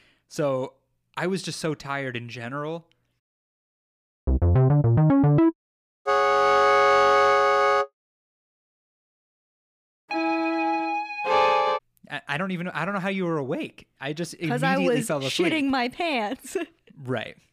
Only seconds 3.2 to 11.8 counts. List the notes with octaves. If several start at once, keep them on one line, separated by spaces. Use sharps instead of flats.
C2
F2
C3
D3
A#2
D#3
C#4
D3
E4
G#4 C#5 F#5
E4 G#5
G#4 A4 C5 D5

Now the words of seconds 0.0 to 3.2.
so i was just so tired in general